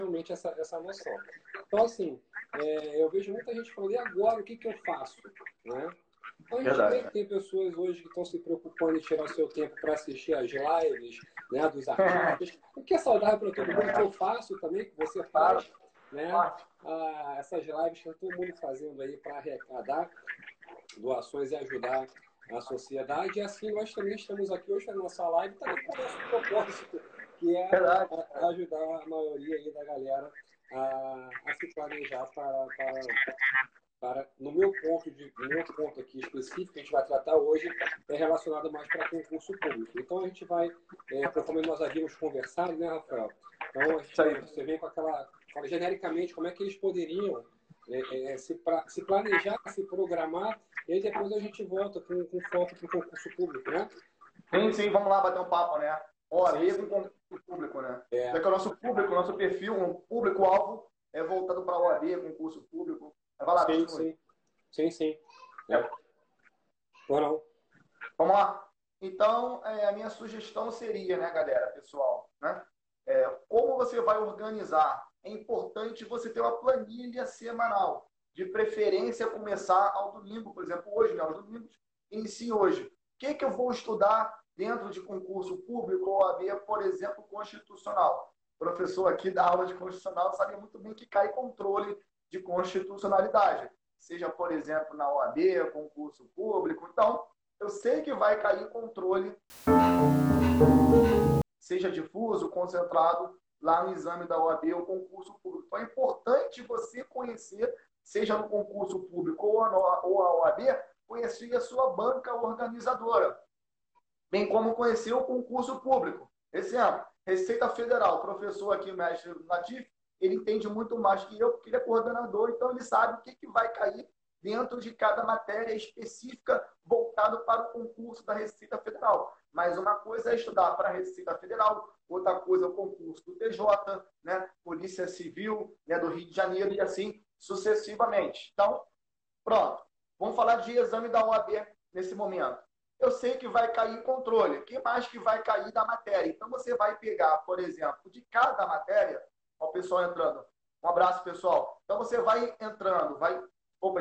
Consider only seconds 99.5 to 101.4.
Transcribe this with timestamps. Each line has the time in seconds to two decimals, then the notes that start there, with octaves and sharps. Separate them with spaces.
99.67 F2 A4
99.98 D3
100.30 E2
100.60 C3 D#3
100.91 D2 A#4
101.12 G#4
101.23 C#3 E3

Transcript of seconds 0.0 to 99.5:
realmente essa, essa noção. Então, assim, é, eu vejo muita gente falando, e agora, o que, que eu faço? Né? Então, a gente Verdade. vê que tem pessoas hoje que estão se preocupando em tirar o seu tempo para assistir as lives né, dos artistas, o que é saudável para todo mundo, que eu faço também, que você faz. Né? Ah, essas lives que está todo mundo fazendo aí para arrecadar doações e ajudar a sociedade. E assim nós também estamos aqui hoje na nossa live, também com o nosso propósito, que é ajudar a maioria aí da galera a, a se planejar para, para, para, no meu ponto de no meu ponto aqui específico que a gente vai tratar hoje é relacionado mais para concurso público. Então a gente vai, é, conforme nós havíamos conversado, né, Rafael? Então a gente, você vem com aquela, fala genericamente como é que eles poderiam é, é, se, pra, se, planejar, se programar, e aí depois a gente volta com, com foco para o concurso público, né? Sim, sim, vamos lá bater um papo, né? Olha, sim, sim. concurso público, né? É. Porque o nosso público, o nosso perfil, um público-alvo é voltado para a OAB, concurso público. Vai lá, sim, sim. Sim, sim. É. Ou não. Vamos lá. Então, é, a minha sugestão seria, né, galera, pessoal, né? É, como você vai organizar é importante você ter uma planilha semanal. De preferência, começar ao domingo, por exemplo, hoje, né? Os domingos inicie hoje. O que, que eu vou estudar dentro de concurso público ou AB, por exemplo, constitucional? O professor aqui da aula de constitucional sabe muito bem que cai controle de constitucionalidade. Seja, por exemplo, na OAB, concurso público. Então, eu sei que vai cair controle,